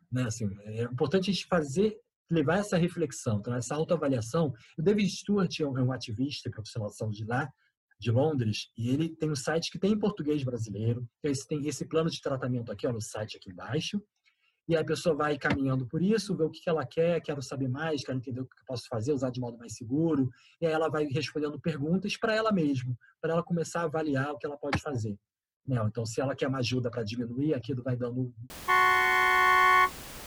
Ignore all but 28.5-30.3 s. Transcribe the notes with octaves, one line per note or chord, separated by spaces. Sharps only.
F#4 A5 C6 C#6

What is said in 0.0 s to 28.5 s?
Né? Assim, é importante a gente fazer, levar essa reflexão, então, essa autoavaliação. O David Stewart é um ativista profissional de saúde lá, de Londres, e ele tem um site que tem em português brasileiro. Esse, tem esse plano de tratamento aqui, ó, no site aqui embaixo. E a pessoa vai caminhando por isso, ver o que ela quer, quero saber mais, quero entender o que eu posso fazer, usar de modo mais seguro. E aí ela vai respondendo perguntas para ela mesma, para ela começar a avaliar o que ela pode fazer. Né? Então, se ela quer uma ajuda para diminuir, aquilo vai dando,